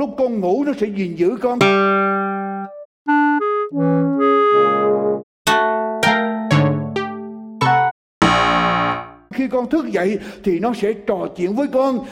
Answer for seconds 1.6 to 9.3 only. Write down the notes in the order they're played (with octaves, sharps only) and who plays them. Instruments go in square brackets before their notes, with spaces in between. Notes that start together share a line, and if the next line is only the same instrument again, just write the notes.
[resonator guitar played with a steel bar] G3
[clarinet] D4
G#4
[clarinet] E3 [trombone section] C#4
[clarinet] G#4
[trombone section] A#2 C#3 G#3
[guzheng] A3 F#4
[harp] A3 A#6 [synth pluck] A#4 F5 [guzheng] G5
[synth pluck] G#2 D3 C#5
G4
[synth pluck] C3 A4 C#6 [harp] F#5 A#5 B5
[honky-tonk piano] A#1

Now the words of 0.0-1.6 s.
Lúc con ngủ, nó sẽ gìn giữ con.